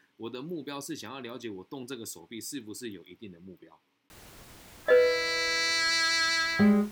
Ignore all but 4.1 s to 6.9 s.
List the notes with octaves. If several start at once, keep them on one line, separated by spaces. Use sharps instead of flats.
E4 B4 D#5
G3 G#3